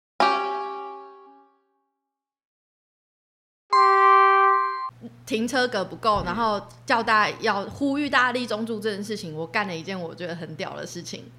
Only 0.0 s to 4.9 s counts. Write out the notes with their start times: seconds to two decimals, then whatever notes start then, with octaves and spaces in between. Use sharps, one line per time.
0.20 C#4 G4
3.73 G4 C6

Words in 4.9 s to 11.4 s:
停车格不够，然后叫大家要呼吁大家立中柱这件事情，我干了一件我觉得很屌的事情。